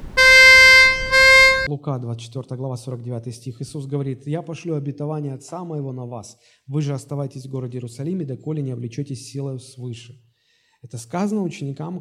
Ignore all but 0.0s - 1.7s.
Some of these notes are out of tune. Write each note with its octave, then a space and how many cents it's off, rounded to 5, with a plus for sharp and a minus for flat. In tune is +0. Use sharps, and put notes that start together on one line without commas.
C5 -5
C5 +20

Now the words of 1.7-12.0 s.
Лука, 24 глава, 49 стих. Иисус говорит, «Я пошлю обетование Отца Моего на вас. Вы же оставайтесь в городе Иерусалиме, доколе не облечетесь силой свыше». Это сказано ученикам,